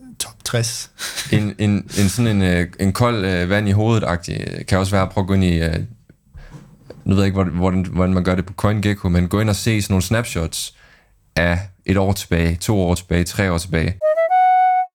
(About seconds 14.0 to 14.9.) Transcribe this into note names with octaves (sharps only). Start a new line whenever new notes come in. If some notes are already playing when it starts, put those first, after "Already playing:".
D#5
E5
F#5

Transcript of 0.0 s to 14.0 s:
top 60. En, en, en sådan en, øh, en kold øh, vand i hovedet kan også være at prøve at gå ind i, øh, nu ved jeg ikke, hvordan, hvordan man gør det på CoinGecko, men gå ind og se sådan nogle snapshots af et år tilbage, to år tilbage, tre år tilbage.